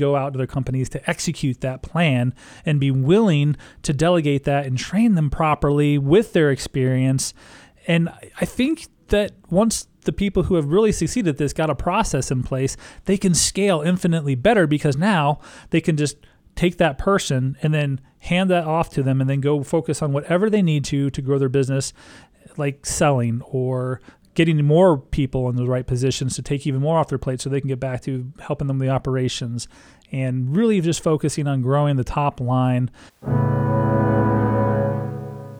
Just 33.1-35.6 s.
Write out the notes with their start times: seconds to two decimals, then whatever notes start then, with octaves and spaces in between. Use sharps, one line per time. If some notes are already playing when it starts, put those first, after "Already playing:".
33.23 C#2 A2 C#3 B3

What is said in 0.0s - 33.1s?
go out to their companies to execute that plan and be willing to delegate that and train them properly with their experience. And I think that once the people who have really succeeded at this got a process in place, they can scale infinitely better because now they can just take that person and then hand that off to them and then go focus on whatever they need to to grow their business like selling or getting more people in the right positions to take even more off their plate so they can get back to helping them with the operations and really just focusing on growing the top line